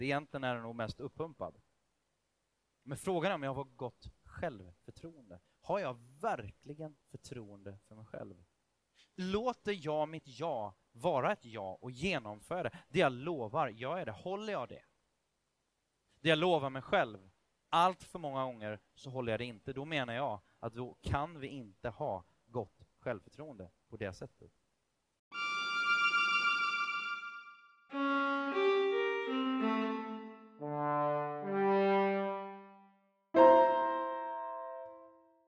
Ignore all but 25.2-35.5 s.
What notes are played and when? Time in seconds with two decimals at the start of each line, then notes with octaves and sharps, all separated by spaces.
25.35 D6 F6
27.92 C#4
28.53 G4
28.91 A#4
29.28 C4
29.60 A3
30.60 D3
31.42 G3
33.34 E4 C5 A#5